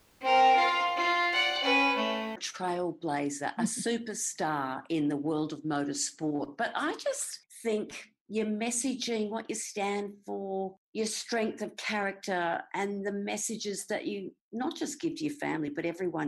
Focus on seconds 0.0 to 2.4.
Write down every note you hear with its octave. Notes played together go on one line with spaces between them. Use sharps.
C4 A#4
F4 F5
F4
D5 F#5
C#4 B4
A3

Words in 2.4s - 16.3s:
trailblazer, a mm-hmm. superstar in the world of motorsport. But I just think your messaging, what you stand for, your strength of character, and the messages that you not just give to your family, but everyone